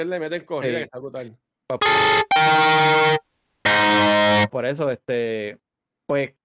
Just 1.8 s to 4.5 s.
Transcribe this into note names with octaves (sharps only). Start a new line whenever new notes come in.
G#4 A4
A#4 G5
G#2 D#4